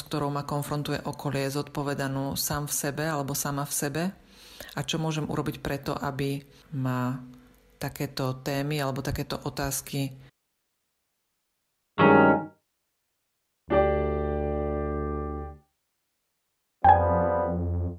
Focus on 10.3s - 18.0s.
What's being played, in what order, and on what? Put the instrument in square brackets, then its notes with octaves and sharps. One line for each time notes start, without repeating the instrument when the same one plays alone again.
[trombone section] G2 D#3 G#3 [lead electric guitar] F#3 C#4
[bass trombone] D2 [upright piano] D4 G4 D5
[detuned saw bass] F2 [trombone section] F3 G3 B3 [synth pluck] G5 G#5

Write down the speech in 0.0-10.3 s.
ktorou ma konfrontuje okolie, zodpovedanú sám v sebe alebo sama v sebe. A čo môžem urobiť preto, aby ma takéto témy alebo takéto otázky